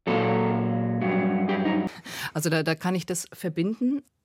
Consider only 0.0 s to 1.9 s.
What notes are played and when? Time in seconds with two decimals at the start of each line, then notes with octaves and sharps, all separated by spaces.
0.07 A#2 F#3 A4
1.01 G2 F#3
1.49 G4
1.65 D#4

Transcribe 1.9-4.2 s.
Also da, da kann ich das verbinden.